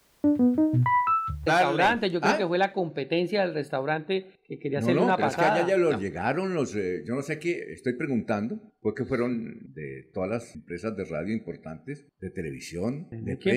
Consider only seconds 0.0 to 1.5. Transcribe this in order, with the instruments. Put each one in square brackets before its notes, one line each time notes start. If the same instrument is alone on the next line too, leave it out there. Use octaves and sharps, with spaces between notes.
[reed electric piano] D4
B3
D#4
B2
B5
E6
D2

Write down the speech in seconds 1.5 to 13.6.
restaurante. Yo creo Ah. que fue la competencia del restaurante que quería No, hacerle no, una pero es que allá ya los No. llegaron los, eh, yo no sé qué, estoy preguntando, fue que fueron de todas las empresas de radio importantes, de televisión, de ¿Quién?